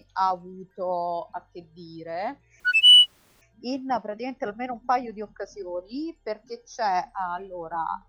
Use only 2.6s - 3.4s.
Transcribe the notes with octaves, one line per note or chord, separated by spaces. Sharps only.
F#6
E7
F#7